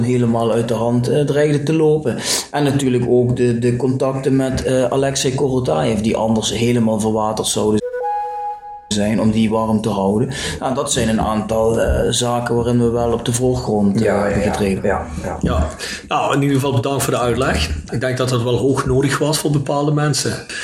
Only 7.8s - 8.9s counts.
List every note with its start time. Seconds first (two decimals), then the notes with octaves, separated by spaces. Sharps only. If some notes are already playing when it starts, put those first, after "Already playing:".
7.81 B4
7.92 B4
8.02 G#5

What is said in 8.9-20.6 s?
zijn, om die warm te houden. Nou, dat zijn een aantal uh, zaken waarin we wel op de voorgrond ja, hebben getreden. Ja, ja, ja. Nou, in ieder geval bedankt voor de uitleg. Ik denk dat dat wel hoog nodig was voor bepaalde mensen.